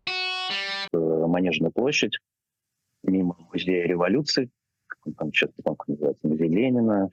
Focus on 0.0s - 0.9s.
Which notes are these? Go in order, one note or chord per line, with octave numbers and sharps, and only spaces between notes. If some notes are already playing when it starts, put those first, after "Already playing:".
F#4
G3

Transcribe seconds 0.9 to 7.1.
Манежную площадь, мимо музея революции, там что-то там называется, музей Ленина,